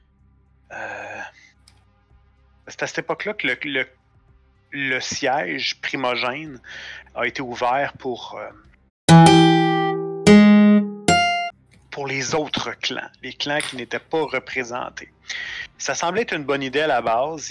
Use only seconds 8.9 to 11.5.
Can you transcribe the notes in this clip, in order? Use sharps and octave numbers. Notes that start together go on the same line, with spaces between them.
E3
G4
G#3
F5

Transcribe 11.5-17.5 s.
pour les autres clans, les clans qui n'étaient pas représentés. Ça semblait être une bonne idée à la base.